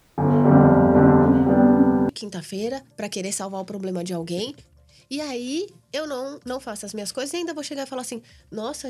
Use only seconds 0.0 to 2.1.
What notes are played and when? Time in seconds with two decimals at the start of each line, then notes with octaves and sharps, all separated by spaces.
0.18 G1
0.45 F2 D3 G3 D4
0.69 G1
0.95 F2 D3 G3 D4
1.21 C3
1.46 G3 B3 D4
1.72 C3